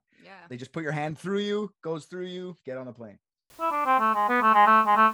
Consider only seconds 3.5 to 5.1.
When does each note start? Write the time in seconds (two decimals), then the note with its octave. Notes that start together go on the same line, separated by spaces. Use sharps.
3.61 E4
3.71 D4
3.86 C4
4.00 A3
4.14 G#3
4.29 B3
4.42 A3
4.54 G#3
4.67 A3
4.86 G#3
4.96 A3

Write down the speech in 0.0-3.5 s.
Yeah. They just put your hand through you, goes through you, get on the plane.